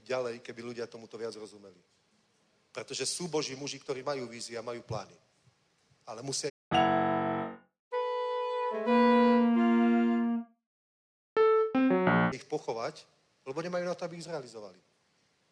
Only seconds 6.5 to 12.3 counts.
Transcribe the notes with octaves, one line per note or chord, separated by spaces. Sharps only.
F#1 E4 F#5 F7
A4 B4
G#3 A3
D2 A#3 B4
F4
A4
C4
F#3
A#1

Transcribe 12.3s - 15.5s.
ich pochovať, lebo nemajú na to, aby ich zrealizovali.